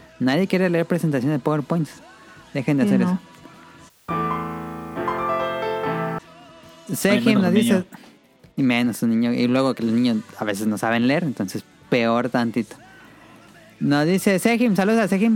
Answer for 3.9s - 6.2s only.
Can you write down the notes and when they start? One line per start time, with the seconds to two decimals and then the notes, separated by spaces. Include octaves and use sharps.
4.08 E2 E3 A3 D6
4.31 C6
4.96 C3 F3 A3 C4
5.08 C6
5.18 D6
5.29 E5
5.40 C5
5.62 A4
5.83 C3 E3 A3 A4